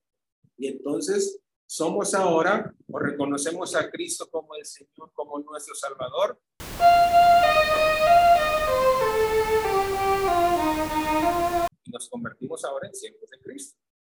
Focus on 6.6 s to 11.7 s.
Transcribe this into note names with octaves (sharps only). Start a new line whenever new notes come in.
F5
F5
D#5
D#5
F5
D#5
C5
A4
G4
G4
F4
D#4
D#4
F4